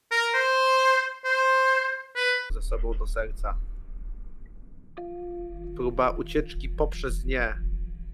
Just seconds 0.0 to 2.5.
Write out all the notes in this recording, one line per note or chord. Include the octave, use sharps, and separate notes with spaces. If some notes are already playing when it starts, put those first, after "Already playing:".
A#4
C5
C5
B4